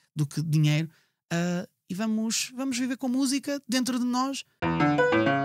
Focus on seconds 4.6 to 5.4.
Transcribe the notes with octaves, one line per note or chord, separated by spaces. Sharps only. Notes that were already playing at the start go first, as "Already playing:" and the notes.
E2
D3
B4
A2
C#3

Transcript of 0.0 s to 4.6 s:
do que dinheiro. Uh, e vamos, vamos viver com música dentro de nós,